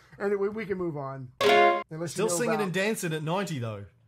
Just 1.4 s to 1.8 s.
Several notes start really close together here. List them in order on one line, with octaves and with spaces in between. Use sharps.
C#5 G#3 C#4 F4